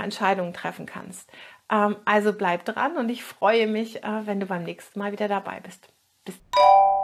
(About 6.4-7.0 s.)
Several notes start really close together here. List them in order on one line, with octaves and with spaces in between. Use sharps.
B5 D5 F#5 G5